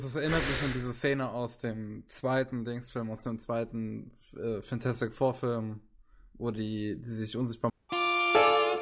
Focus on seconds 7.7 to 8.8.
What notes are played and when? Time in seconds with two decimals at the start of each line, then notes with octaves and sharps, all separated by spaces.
7.93 F4 D6
8.35 A4 D5 F5 G#5